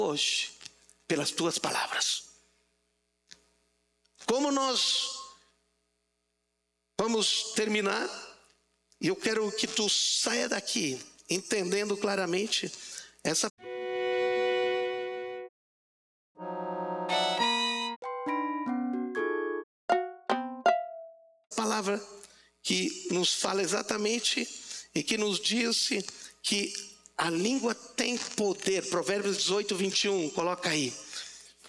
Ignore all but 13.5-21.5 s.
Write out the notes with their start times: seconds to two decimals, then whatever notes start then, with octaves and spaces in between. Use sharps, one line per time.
13.64 F#4 B4
16.38 F3 F#3 D#4
17.09 D5 E5 F#5 A5
17.39 A#3 A#5 B5 D#6
18.02 B4 G5 C6
18.26 D4 D#4 B5 A#6 D7
18.66 B3 C#4 F#5
18.93 F#4
19.15 D#4 F4 G#4 A4 C#6 G#6
19.89 F#4 F5
20.30 B3 C4
20.66 E5 F5